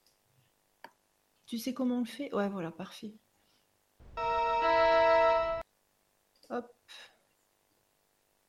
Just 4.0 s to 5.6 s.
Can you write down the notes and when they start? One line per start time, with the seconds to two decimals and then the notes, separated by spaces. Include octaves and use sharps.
4.17 A#4 E5
4.62 E4